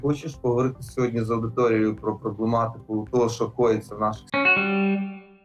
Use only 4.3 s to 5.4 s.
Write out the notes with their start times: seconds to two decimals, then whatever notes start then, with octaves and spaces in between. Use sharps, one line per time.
4.34 C#4
4.45 F#4
4.57 G3